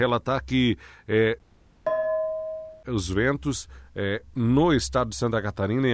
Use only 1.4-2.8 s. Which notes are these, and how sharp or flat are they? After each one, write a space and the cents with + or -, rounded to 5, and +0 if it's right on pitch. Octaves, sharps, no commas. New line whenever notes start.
D#5 +30 C6 -35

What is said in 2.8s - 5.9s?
os ventos é, no estado de Santa Catarina, em